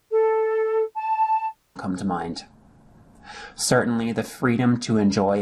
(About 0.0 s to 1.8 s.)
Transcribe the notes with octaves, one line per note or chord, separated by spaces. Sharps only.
A4
A5